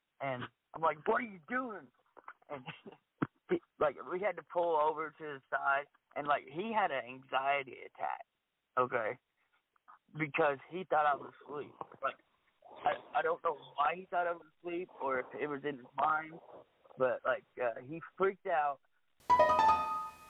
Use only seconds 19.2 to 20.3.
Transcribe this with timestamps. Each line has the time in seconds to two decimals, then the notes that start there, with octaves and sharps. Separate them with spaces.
19.30 B5
19.39 D#5
19.49 D#6
19.59 A5
19.68 D#6